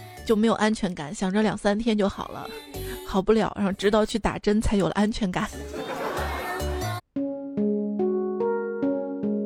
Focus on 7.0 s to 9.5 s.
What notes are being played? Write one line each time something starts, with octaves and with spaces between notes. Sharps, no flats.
C#4
G#3
F#4
A#4
C#4
G#3